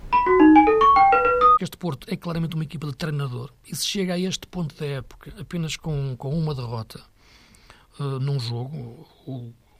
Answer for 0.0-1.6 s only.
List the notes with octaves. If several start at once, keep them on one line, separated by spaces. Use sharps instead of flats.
B5
F#4
D#4
G#5
A4
C#6
G5
B4
B4
D#6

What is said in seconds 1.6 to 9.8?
que este Porto é claramente uma equipa de treinador. E se chega a este ponto da época apenas com, com uma derrota uh, num jogo, o,